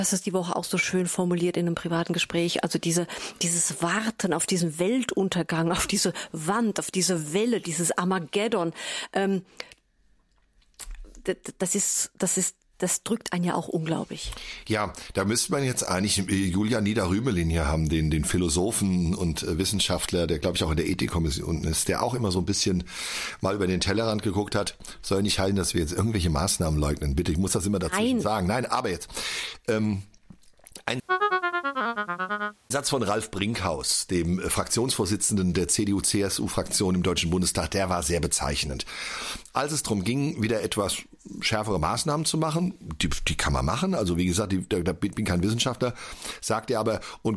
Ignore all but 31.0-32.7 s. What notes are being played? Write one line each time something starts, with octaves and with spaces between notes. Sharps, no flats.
F#4
G#4
F#4
F4
F4
C#4
C4
G#3
A#3
G#3
F3
F#3
G#3
G#3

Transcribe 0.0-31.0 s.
hast es die Woche auch so schön formuliert in einem privaten Gespräch, also diese, dieses Warten auf diesen Weltuntergang, auf diese Wand, auf diese Welle, dieses Armageddon. Ähm, das ist, das ist das drückt einen ja auch unglaublich. Ja, da müsste man jetzt eigentlich äh, Julia Niederrümelin hier haben, den, den Philosophen und äh, Wissenschaftler, der glaube ich auch in der Ethikkommission ist, der auch immer so ein bisschen mal über den Tellerrand geguckt hat. Soll nicht halten, dass wir jetzt irgendwelche Maßnahmen leugnen. Bitte, ich muss das immer dazu sagen. Nein, aber jetzt. Ähm, ein